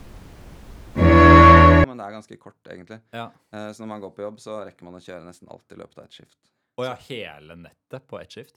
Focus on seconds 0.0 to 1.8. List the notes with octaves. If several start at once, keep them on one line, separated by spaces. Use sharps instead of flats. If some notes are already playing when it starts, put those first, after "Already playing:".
E2 D4 C#5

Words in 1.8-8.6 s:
men det er ganske kort, egentlig. Ja. Så når man går på jobb, så rekker man å kjøre nesten alt i løpet av et skift. Og ja, hele nettet på ett skift?